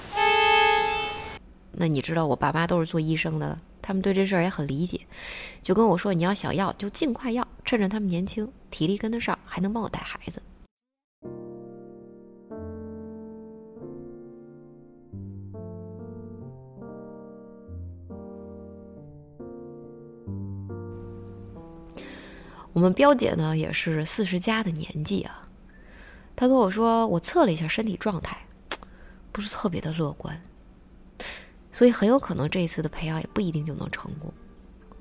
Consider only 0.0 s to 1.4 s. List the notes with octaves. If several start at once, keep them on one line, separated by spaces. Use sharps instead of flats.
G#4 A4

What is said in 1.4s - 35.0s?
那你知道我爸妈都是做医生的，他们对这事儿也很理解，就跟我说：“你要想要，就尽快要，趁着他们年轻，体力跟得上，还能帮我带孩子。”我们彪姐呢，也是四十加的年纪啊。他跟我说，我测了一下身体状态，不是特别的乐观，所以很有可能这一次的培养也不一定就能成功。